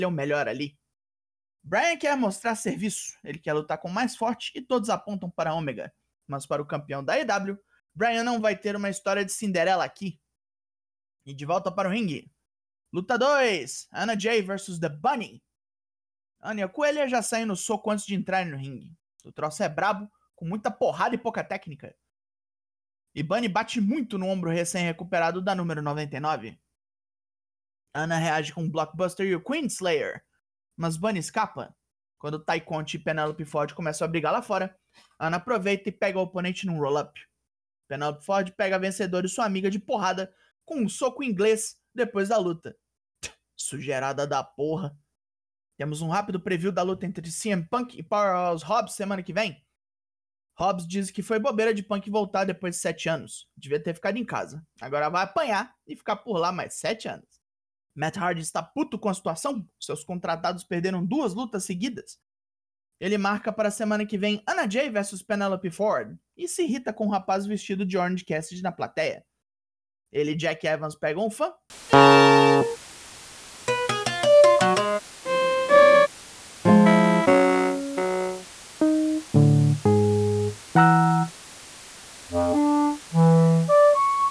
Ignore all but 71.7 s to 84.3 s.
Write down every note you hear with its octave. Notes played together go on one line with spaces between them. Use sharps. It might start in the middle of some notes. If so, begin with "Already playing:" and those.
C#3 A#4 A5
B4
G#4
F4
D5
F4
F#3
G#3
C5
C#5 D5
F3 G#3 F4
E4
F#3 C#4
F#3
D#4
A2 D3
G#2 G#4
E3 F#5 A#5 E6 F#6
F2
D4
E3
D5
C#6